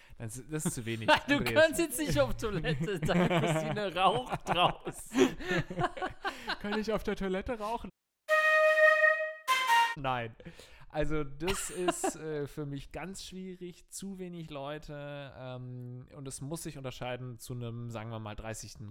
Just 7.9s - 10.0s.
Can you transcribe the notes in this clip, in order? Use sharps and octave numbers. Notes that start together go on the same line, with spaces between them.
D#5
C6
A#5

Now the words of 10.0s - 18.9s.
Nein. Also das ist äh, für mich ganz schwierig, zu wenig Leute ähm, und es muss sich unterscheiden zu einem, sagen wir mal, 30.